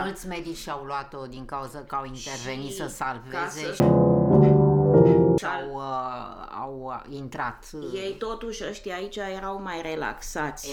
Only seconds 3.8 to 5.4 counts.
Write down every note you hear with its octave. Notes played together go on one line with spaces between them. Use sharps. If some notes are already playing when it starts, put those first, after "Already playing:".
Already playing: E2 C#3 F3 G#3 B4
D2 D3 G3
B4
F2 C3 E3 A#4